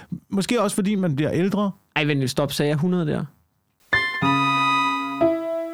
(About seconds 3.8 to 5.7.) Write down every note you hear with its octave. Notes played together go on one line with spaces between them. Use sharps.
C6 A6
C#3 B5 D#6
E4